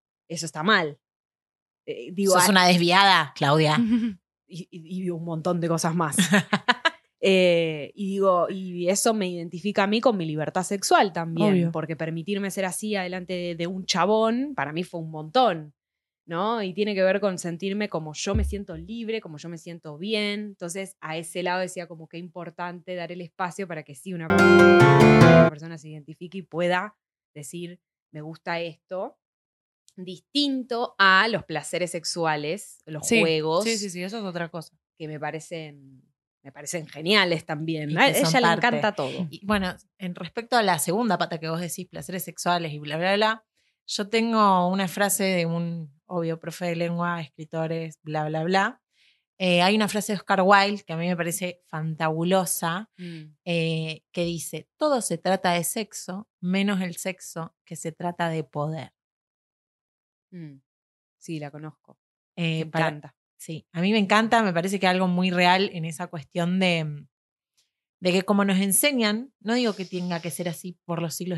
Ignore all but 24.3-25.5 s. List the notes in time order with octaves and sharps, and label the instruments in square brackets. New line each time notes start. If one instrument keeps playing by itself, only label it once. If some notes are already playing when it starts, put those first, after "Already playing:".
Already playing: [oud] G2 G3 [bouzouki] F3
[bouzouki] F4
F3
[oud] C#3 [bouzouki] A3
[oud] D2 D3 [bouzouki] F4
[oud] E2 E3 [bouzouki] F3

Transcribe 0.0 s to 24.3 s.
eso está mal. Eh, digo, Sos ah, una desviada, Claudia. y, y- y un montón de cosas más. Eh, y digo, y eso me identifica a mí con mi libertad sexual también, Obvio. porque permitirme ser así adelante de, de un chabón, para mí fue un montón, ¿no? Y tiene que ver con sentirme como yo me siento libre, como yo me siento bien. Entonces, a ese lado decía como que importante dar el espacio para que sí una